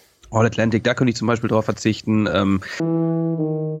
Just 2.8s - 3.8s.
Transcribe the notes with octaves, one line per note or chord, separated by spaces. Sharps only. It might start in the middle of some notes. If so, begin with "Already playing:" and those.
Already playing: E3
D#3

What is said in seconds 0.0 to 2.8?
All Atlantic, da könnte ich zum Beispiel drauf verzichten. Ähm,